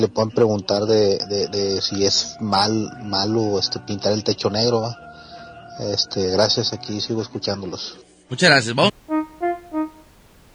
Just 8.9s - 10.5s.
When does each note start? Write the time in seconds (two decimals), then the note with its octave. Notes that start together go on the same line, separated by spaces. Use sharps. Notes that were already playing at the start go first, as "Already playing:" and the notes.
9.10 D#4
9.42 F4
9.73 D#4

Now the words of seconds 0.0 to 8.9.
le pueden preguntar de, de, de si es mal, malo este pintar el techo negro. ¿va? Este, gracias, aquí sigo escuchándolos. Muchas gracias. Vamos,